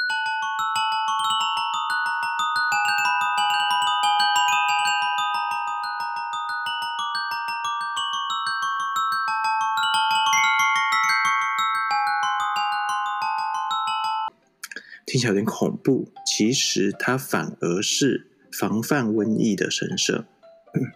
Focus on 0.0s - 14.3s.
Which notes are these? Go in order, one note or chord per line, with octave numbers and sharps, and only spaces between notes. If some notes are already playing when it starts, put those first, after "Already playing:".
Already playing: F#6
A5 F#7
A5
C#6
E6
A5 F#7
A5
C#6
G7
E6
F#7
A#5 F7
A#5
D#6
F#6
A#5
A#5
D#6
F#6
G#5 E7
G6 F7
E7
B5
D#6
G#5 F#7
G6 F7
F#7
B5
F#7
D#6
G#5 G7
G6 F#7
B5 F7
D#7
D#6 E7
G#5 F7
F#7
G6 F7
B5
D#6
A#5
A#5
D#6
F#6
A#5
A#5
D#6
F#6
A#5 F#7
A#5
D6
G6
A#5
A#5
D6
G6
C#6 F#7
C#6
E6
G6
C#6
C#6
E6
G6
A5
A5
C#6
F6
F#7
A5 G7
A5 F#7
C#6
C7
C#7
F6
C#6 C7
C#6 A#6
E6 B6
C#7
G6 C7
C#6 C#7
C#6
E6
G6
G#5
F#6
C6
D#6
G#5 F7
F#6
C6
D#6
A5
A5
C6
E6
A5 F#7
A5